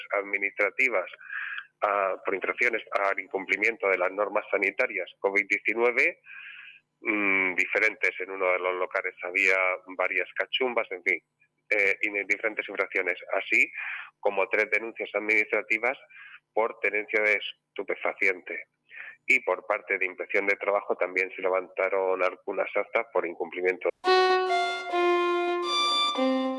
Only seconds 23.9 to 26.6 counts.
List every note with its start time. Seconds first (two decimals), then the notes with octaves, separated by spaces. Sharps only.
24.05 F#4
24.49 F5
24.92 F4
25.65 D6
26.18 C4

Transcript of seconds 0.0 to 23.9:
administrativas, por infracciones al incumplimiento de las normas sanitarias COVID-19, mm, diferentes. En uno de los locales había varias cachumbas, en fin, eh, diferentes infracciones, así como tres denuncias administrativas por tenencia de estupefaciente. Y por parte de Inspección de Trabajo también se levantaron algunas actas por incumplimiento